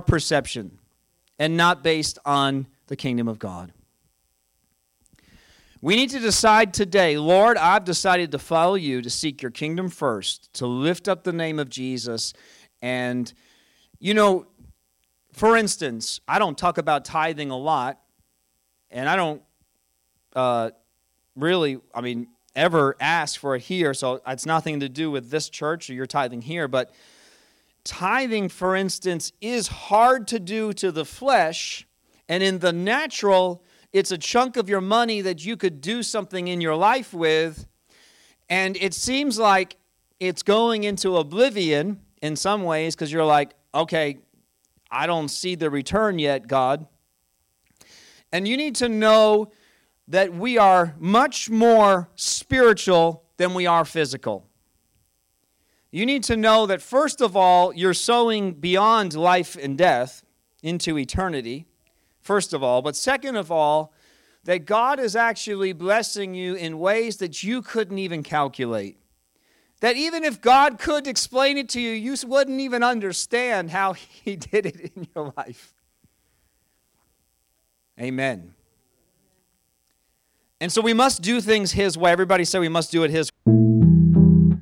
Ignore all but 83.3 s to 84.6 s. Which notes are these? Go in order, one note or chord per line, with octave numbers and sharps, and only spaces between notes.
A#2 A3 E4
E2 E3 G3
E2 E3 G3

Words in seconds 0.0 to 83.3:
perception and not based on the kingdom of God. We need to decide today, Lord, I've decided to follow you, to seek your kingdom first, to lift up the name of Jesus. And, you know, for instance, I don't talk about tithing a lot, and I don't uh, really, I mean, ever ask for it here, so it's nothing to do with this church or your tithing here, but tithing, for instance, is hard to do to the flesh, and in the natural, it's a chunk of your money that you could do something in your life with, and it seems like it's going into oblivion in some ways because you're like, okay, I don't see the return yet, God. And you need to know that we are much more spiritual than we are physical. You need to know that, first of all, you're sowing beyond life and death into eternity, first of all. But second of all, that God is actually blessing you in ways that you couldn't even calculate. That even if God could explain it to you, you wouldn't even understand how He did it in your life. Amen. And so we must do things His way. Everybody say we must do it His